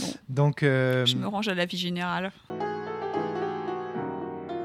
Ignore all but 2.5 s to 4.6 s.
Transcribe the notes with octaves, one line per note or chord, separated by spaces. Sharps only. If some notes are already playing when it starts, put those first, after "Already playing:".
Already playing: G#2 E3 A3 F#4
G#4
A4
G4
G#2 E3 A3 G#4
F#4
G4
F#4
F#2 D#3 G3 A#3 F#4
F#4
F4